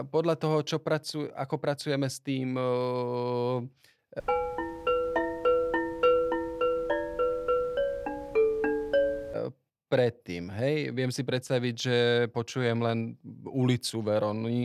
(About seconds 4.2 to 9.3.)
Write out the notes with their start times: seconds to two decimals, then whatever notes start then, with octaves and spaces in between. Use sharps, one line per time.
4.28 B4 G#5
4.58 E4
4.87 B4
5.16 E4 E5
5.45 B4
5.74 E4
6.03 B4
6.32 E4
6.61 B4
6.90 E4 D5
7.19 B4
7.48 B4
7.77 C#5
8.06 D4
8.35 A4
8.64 D4
8.93 C#5